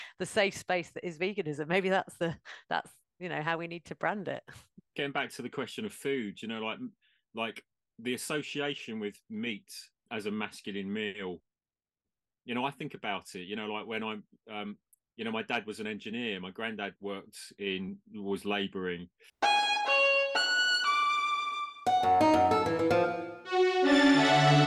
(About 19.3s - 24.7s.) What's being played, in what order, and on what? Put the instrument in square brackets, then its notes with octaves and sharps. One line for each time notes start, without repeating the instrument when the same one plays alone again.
[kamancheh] G#5
C#5
F#6
D6
[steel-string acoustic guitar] F#5
F#2
D#4
F#2
A4
E3
E3
F3
[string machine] F#4
C#4 D4 A6
D3 E5 F#5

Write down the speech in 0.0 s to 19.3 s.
the safe space that is veganism. Maybe that's the that's you know how we need to brand it. Getting back to the question of food, you know, like like the association with meat as a masculine meal you know i think about it you know like when i'm um you know my dad was an engineer my granddad worked in was laboring